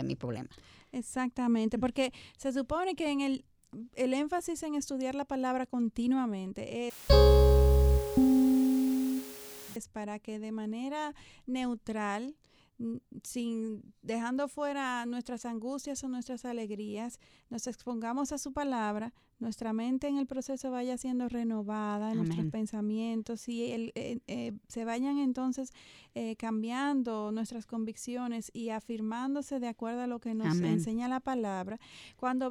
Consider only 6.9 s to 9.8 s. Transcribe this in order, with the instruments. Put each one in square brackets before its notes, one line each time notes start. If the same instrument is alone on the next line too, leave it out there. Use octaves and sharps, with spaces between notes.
[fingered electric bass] C2 [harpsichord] G#4 C5 C#5
[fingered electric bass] C4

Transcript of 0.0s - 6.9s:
mi problema. Exactamente, porque se supone que en el el énfasis en estudiar la palabra continuamente